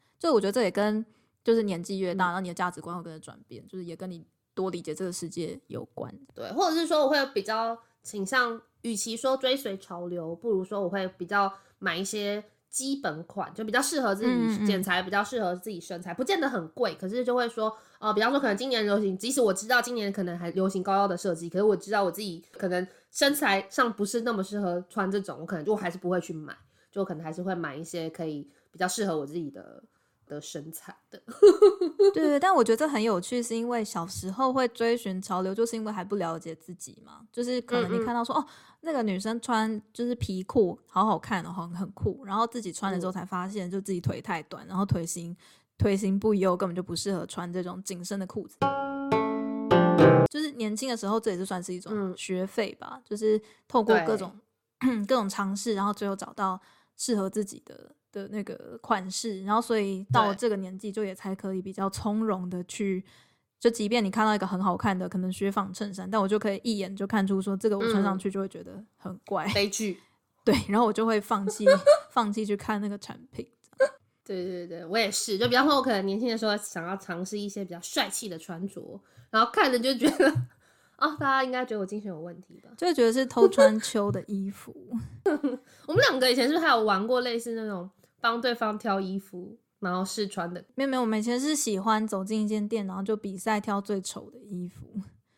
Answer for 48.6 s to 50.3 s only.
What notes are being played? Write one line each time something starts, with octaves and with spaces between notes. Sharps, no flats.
C#4
A3
F3 G3 D4
C3 D#3 E3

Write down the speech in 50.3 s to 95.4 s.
就是年轻的时候，这也是算是一种学费吧，嗯、就是透过各种各种尝试，然后最后找到适合自己的。的那个款式，然后所以到这个年纪就也才可以比较从容的去，就即便你看到一个很好看的可能雪纺衬衫，但我就可以一眼就看出说这个我穿上去就会觉得很怪，悲剧。对，然后我就会放弃放弃去看那个产品。对对对，我也是。就比方说，我可能年轻的时候想要尝试一些比较帅气的穿着，然后看着就觉得。哦，大家应该觉得我精神有问题吧？就会觉得是偷穿 秋的衣服。我们两个以前是不是还有玩过类似那种帮对方挑衣服，然后试穿的？没有没有，我们以前是喜欢走进一间店，然后就比赛挑最丑的衣服。